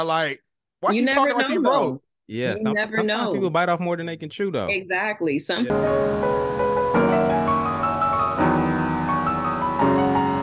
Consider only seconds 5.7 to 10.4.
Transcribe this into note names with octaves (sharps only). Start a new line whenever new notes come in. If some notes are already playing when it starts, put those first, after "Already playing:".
Already playing: E1 D#2 C#3 G#3 D#5
D#5
C#5
B4
B4
B4
F#1 F#2 D#3 A#3 A#4
F#5
E5
G#5
C#6
D#6
E6
E6
C#6
D#6
E2 D#3 F#3 B3
C#6
E6
D#6
B5
G#1 F#2 C#3 A#5
F#5
A#5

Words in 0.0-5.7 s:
Like why you she talking about she broke? Yeah, you some, never know. People bite off more than they can chew, though. Exactly. Some yeah.